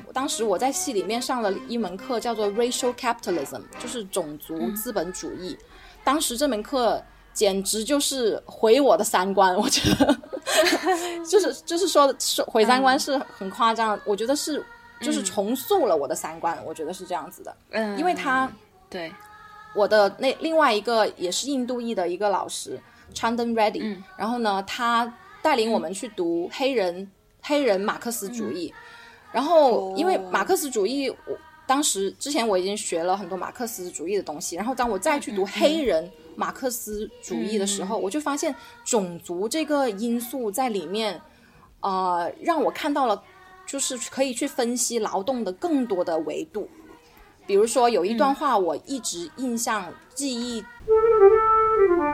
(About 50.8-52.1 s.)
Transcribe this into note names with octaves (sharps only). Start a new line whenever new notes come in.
A4
A#4
A4
G4
A4
G4
F4
D4